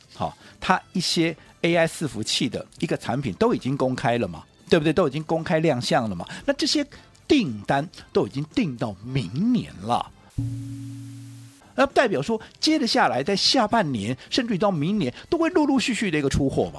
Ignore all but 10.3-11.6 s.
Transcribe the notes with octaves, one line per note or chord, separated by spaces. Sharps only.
A#2 C#4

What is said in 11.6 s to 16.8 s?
那代表说，接着下来，在下半年，甚至于到明年，都会陆陆续续的一个出货嘛。